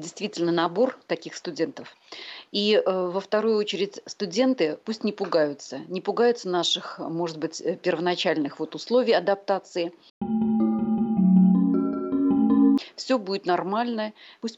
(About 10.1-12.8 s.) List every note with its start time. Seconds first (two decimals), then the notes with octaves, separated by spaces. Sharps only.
10.21 A3
10.42 A3
10.60 E4
10.79 A3
10.98 A3
11.17 F#3
11.36 A3
11.55 C#4
11.74 F#4
11.93 F#4
12.12 C#4
12.31 A3
12.50 C#4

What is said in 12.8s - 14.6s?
Все будет нормально, пусть